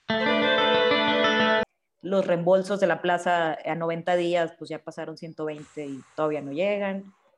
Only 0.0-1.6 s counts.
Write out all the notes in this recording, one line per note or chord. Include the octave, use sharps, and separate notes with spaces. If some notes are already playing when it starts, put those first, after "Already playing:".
A3
C5
D4 B4
A3 C5
A4 B4
A3
D4
A3
A4
A3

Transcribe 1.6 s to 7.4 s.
los reembolsos de la plaza a 90 días, pues ya pasaron 120 y todavía no llegan.